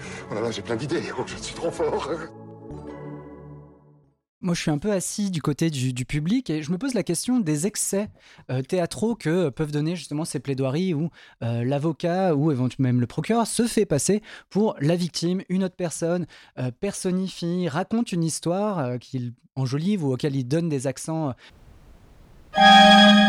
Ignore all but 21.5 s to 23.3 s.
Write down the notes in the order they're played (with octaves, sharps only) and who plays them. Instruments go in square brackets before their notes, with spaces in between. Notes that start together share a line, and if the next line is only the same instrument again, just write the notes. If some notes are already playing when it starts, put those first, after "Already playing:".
[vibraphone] F#3 G#3 [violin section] D#5 G#6 [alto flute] G5